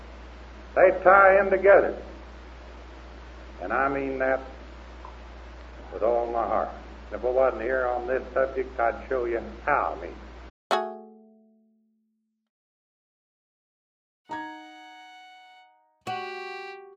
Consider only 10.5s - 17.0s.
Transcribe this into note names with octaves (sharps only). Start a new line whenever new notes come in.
A3 F#4 G#4
D#4 F#5 A#5 G#6
F#4 G4